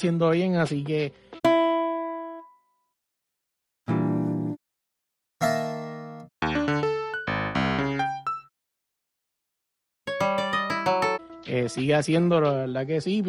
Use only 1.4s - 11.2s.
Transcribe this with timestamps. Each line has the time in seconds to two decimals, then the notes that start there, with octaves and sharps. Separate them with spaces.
1.44 E4
3.88 A#2 E3 G3 D4
5.41 D#3 A#3 E5 A5
6.42 D#2
6.55 D4
6.68 D3
6.83 A4
7.14 F#6
7.27 G#1
7.55 C2
7.78 C#3
7.99 G5
8.27 E6
10.07 C#5
10.20 G3
10.38 D5
10.53 D#5
10.70 E4
10.86 F#3
11.02 A4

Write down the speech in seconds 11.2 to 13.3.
eh, sigue haciéndolo, la verdad que sí.